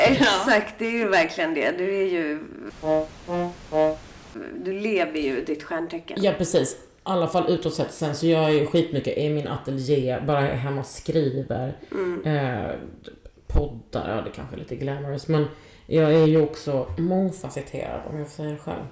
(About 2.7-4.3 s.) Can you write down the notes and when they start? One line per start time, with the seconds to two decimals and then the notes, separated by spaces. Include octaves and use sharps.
2.83 D#3
3.28 F3
3.72 D#3